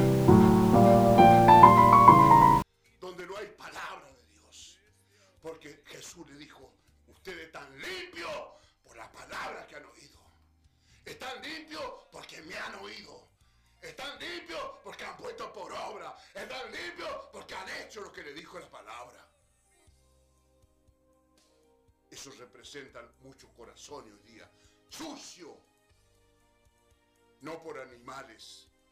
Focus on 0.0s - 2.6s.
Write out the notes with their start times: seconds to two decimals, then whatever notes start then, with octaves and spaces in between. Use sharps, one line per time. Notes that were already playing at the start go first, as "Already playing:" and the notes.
Already playing: C3 E3 G3
0.28 A2 F#3
0.73 A#2 G3
1.18 A#2 F3 G5
1.48 A5
1.63 A#2 G3 C6
1.77 B5
1.93 C#6
2.08 C#3 E3 G3 C6
2.19 B5
2.31 A#5
2.42 B5